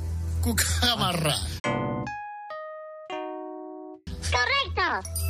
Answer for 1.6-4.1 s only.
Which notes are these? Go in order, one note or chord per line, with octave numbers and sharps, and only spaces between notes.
G1 C2 A#2 B3 D4 C6
G#5
D#5
D#4 F#4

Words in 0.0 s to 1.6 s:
Cucamarra.